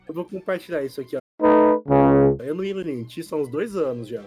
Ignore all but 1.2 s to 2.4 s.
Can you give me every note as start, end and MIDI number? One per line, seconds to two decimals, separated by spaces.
1.41 1.73 57
1.41 1.73 63
1.41 1.73 71
1.89 2.29 37
1.89 2.29 49